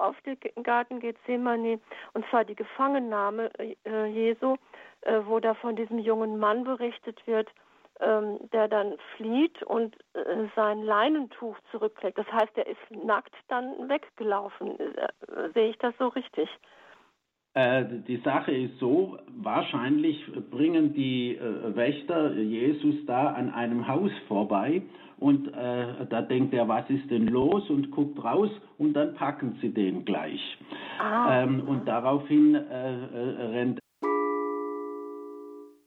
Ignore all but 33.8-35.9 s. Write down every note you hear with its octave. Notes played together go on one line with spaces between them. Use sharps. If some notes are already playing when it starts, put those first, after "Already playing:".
D4 F4 G#4 B5 D6 B6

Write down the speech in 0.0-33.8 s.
auf den Garten Gethsemane, und zwar die Gefangennahme äh, Jesu, äh, wo da von diesem jungen Mann berichtet wird, ähm, der dann flieht und äh, sein Leinentuch zurücklegt. Das heißt, er ist nackt dann weggelaufen. Äh, sehe ich das so richtig? Äh, die Sache ist so, wahrscheinlich bringen die äh, Wächter Jesus da an einem Haus vorbei und äh, da denkt er, was ist denn los und guckt raus und dann packen sie den gleich. Ah. Ähm, und daraufhin rennt